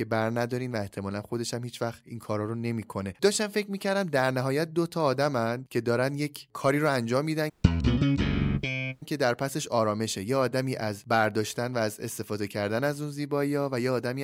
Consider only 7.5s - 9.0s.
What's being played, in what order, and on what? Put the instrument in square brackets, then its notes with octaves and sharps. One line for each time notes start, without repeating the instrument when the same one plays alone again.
[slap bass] E2
C2 A#2 B3
C#3 C#4
F#1 C#2 F#2 D3
C3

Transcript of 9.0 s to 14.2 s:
که در پسش آرامشه. یه آدمی از برداشتن و از استفاده کردن از اون زیبایی ها و یه آدمی